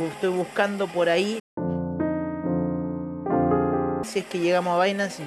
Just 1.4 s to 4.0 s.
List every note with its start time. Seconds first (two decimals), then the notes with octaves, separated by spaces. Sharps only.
1.57 F2 D3 F3 D4
2.00 D#4
2.43 F2 D3 F3
3.26 G4
3.30 F2 D3 F3 F4
3.51 G#4
3.73 G4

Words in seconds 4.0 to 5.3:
si es que llegamos a Binance